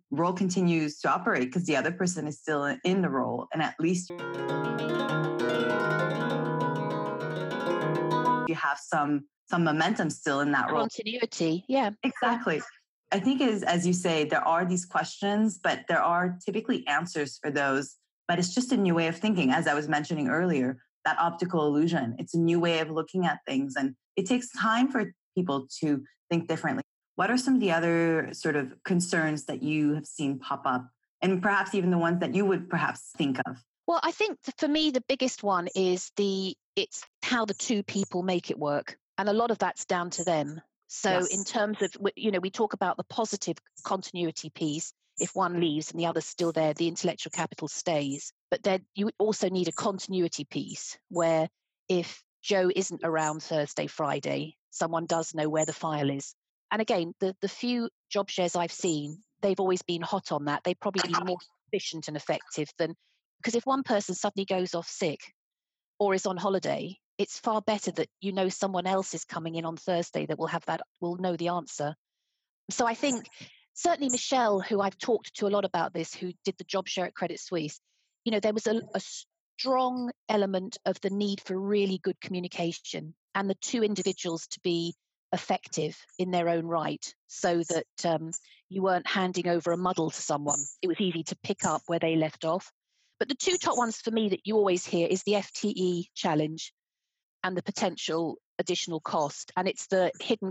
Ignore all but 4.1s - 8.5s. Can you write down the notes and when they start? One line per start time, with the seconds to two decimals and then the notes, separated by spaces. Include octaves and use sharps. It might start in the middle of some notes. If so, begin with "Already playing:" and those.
Already playing: F3
4.19 C#3 A#4
4.34 C#3 G#4
4.48 D#3 C#4
4.64 A#3
4.78 A#3 D#4
4.89 F4
4.94 A#3 C#4
5.09 D#3 C#4
5.24 D#3
5.39 B2 A#4
5.49 F5
5.54 A#3
5.60 B4
5.70 G#3 A#4
5.80 D#3 F#4
5.90 F#4
5.99 F3 F4
6.10 A#3 C#4
6.20 B3
6.30 D#3 C#4
6.45 D#3
6.60 C#3 B3
6.76 G#3
6.90 C#3 D#4
7.06 A#3
7.20 D#3 F#4
7.30 D#4
7.36 F#3 C#4
7.51 G#3 B3
7.60 C#4
7.66 F3 G#4
7.81 D#3
7.95 D#3
8.11 B3 D#4
8.25 B3